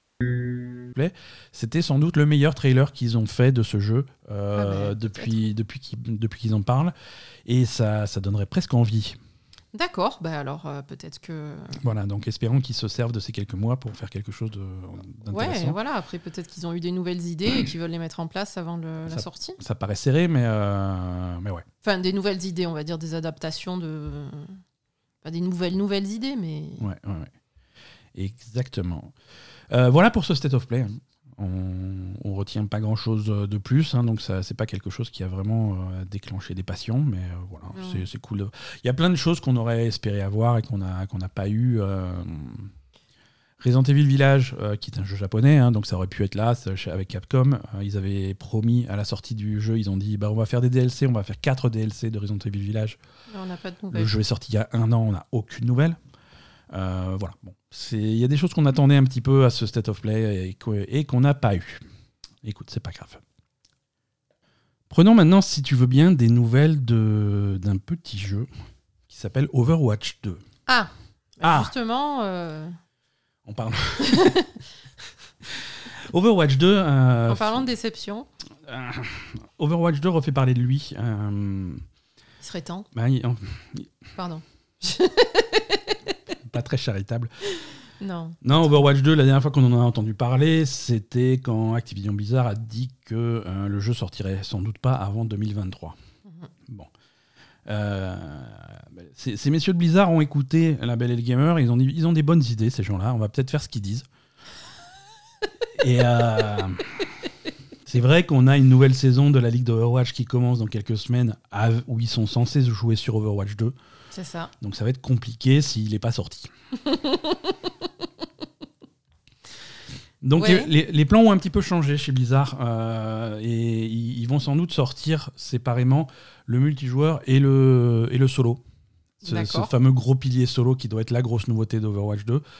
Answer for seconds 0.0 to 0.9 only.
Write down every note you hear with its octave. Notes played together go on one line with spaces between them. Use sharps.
B2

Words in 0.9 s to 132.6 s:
Play. C'était sans doute le meilleur trailer qu'ils ont fait de ce jeu euh, Ah ben, depuis, depuis qu'ils depuis qu'ils en parlent. Et ça, ça donnerait presque envie. D'accord, bah alors euh, peut-être que. Voilà, donc espérons qu'ils se servent de ces quelques mois pour faire quelque chose de- Ouais, d'intéressant. voilà. Après, peut-être qu'ils ont eu des nouvelles idées et qu'ils veulent les mettre en place avant le- la sortie. Ça paraît serré, mais, euh, mais ouais. Enfin, des nouvelles idées, on va dire des adaptations de. Pas des nouvelles nouvelles idées, mais. ouais, ouais, ouais. Exactement. Euh, voilà pour ce State of Play. On, on retient pas grand chose de plus, hein, donc ça c'est pas quelque chose qui a vraiment euh, déclenché des passions, mais euh, voilà, c'est- cool. Il y a plein de choses qu'on aurait espéré avoir et qu'on n'a pas eu. euh, Resident Evil Village, euh, qui est un jeu japonais, hein, donc ça aurait pu être là avec Capcom. Euh, ils avaient promis à la sortie du jeu, ils ont dit bah, on va faire des DLC, on va faire 4 DLC de Resident Evil Village. On n'a pas de Le jeu est sorti il y a un an, on n'a aucune nouvelle. Euh, voilà, bon, c'est il y a des choses qu'on attendait un petit peu à ce State of Play et qu'o- et qu'on n'a pas eu. Écoute, c'est pas grave. Prenons maintenant, si tu veux bien, des nouvelles de d'un petit jeu qui s'appelle Overwatch 2. Ah, Ah. Justement, euh, On parle. Overwatch 2. euh, en parlant de déception, euh, Overwatch 2 refait parler de lui. il serait temps. bah, il- Pardon. pas très charitable. Non. Non, Overwatch 2, la dernière fois qu'on en a entendu parler, c'était quand Activision Blizzard a dit que euh, le jeu sortirait sans doute pas avant 2023. Mhm. Bon. Euh, bah, ces, ces messieurs de Blizzard ont écouté la Belle et le Gamer, ils ont, ils ont des bonnes idées, ces gens-là, on va peut-être faire ce qu'ils disent. et euh, c'est vrai qu'on a une nouvelle saison de la Ligue d'Overwatch qui commence dans quelques semaines, où ils sont censés jouer sur Overwatch 2. C'est ça. Donc ça va être compliqué s'il n'est pas sorti. Donc Ouais. les, les plans ont un petit peu changé chez Blizzard euh, et ils, vont sans doute sortir séparément le multijoueur et le, et le solo. Ce, ce fameux gros pilier solo qui doit être la grosse nouveauté d'Overwatch 2.